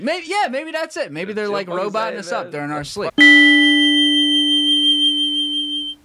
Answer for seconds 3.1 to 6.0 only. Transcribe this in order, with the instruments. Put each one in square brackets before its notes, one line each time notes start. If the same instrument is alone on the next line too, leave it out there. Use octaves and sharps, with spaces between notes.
[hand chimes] D4 B6 [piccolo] G7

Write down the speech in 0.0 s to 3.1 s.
Maybe yeah, maybe that's it. Maybe they're like roboting us up man. during our sleep.